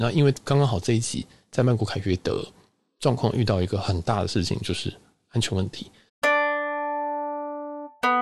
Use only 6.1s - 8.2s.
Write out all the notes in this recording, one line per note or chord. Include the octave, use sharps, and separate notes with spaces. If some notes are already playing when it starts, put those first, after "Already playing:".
D4
B3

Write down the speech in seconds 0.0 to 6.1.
那因为刚刚好这一集在曼谷凯悦的状况遇到一个很大的事情，就是安全问题